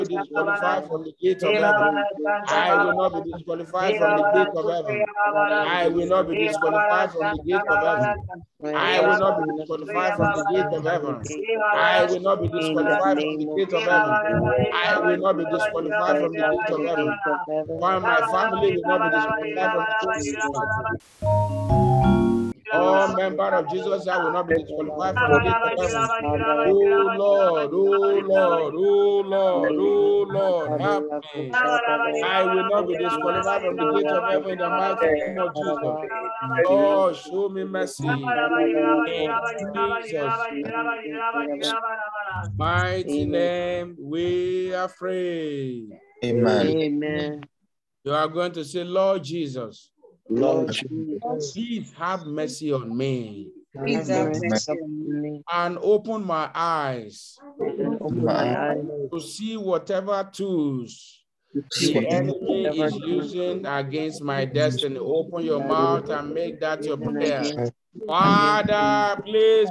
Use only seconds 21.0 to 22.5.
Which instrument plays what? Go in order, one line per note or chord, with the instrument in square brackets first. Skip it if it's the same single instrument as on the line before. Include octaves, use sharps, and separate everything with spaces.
[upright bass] G#2 [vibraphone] D#5 A#5
[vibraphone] C#4
[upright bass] C3 G3 [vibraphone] F#4 E5 G#5
[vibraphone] G5
[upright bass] G2 G3 [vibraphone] A#3 C#4 F4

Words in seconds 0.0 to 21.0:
be disqualified from the gate of heaven. I will not be disqualified from the gate of heaven. I will not be disqualified from the gate of heaven. I will not be disqualified from the gate of heaven. I will not be disqualified from the gate of heaven. I will not be disqualified from the gate of heaven. While my family will not be disqualified from the gate of heaven.